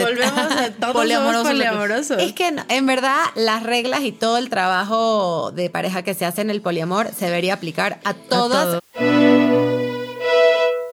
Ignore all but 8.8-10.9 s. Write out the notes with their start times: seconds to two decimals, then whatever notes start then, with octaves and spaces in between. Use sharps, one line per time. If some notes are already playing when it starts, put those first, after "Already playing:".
8.98 B2 B3 D4 B4 E5
9.39 B4
10.21 B4 E5